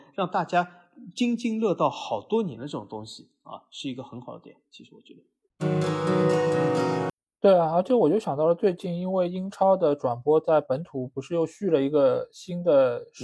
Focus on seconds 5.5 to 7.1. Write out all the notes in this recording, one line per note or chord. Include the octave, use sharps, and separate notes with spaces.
G#2 D#3 F#3
E3 G#3 D#4
B2 D#3 F#3
G#3 D#4 F#4
A#2 C#3 E3
A#3 C#4 F#4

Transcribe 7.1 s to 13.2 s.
对啊，而且我就想到了最近，因为英超的转播在本土不是又续了一个新的